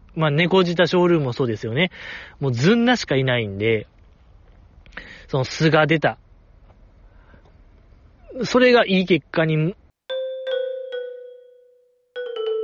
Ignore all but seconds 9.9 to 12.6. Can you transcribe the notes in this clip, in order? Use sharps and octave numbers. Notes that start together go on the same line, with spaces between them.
C5
C5
B4
B4
B4
A#4
A4
A4